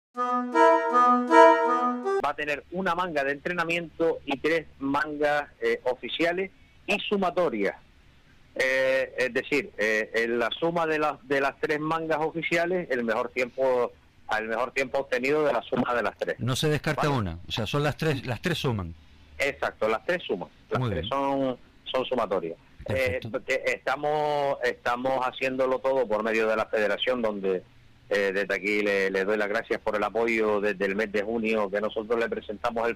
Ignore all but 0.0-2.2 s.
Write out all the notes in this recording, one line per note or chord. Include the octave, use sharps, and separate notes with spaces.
B3
E4 A#4
B3
E4 A#4
B3
G4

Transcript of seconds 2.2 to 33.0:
va a tener una manga de entrenamiento y tres mangas eh, oficiales y sumatorias. Eh, es decir, eh, en la suma de las de las tres mangas oficiales, el mejor tiempo, el mejor tiempo obtenido de la suma de las tres. No se descarta Vale. una, o sea, son las tres, las tres suman. Exacto, las tres suman, las Muy tres bien. son, son sumatorias. Eh, estamos, estamos haciéndolo todo por medio de la federación, donde eh, desde aquí le, doy las gracias por el apoyo desde el mes de junio que nosotros le presentamos el